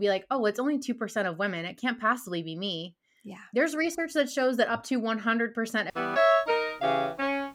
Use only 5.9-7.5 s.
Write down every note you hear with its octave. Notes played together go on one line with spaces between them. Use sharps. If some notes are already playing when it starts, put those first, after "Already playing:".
E3 G3 B3
C#5 E5
D#4 A#4
C#3 E3 C#4 G4 F5
C#4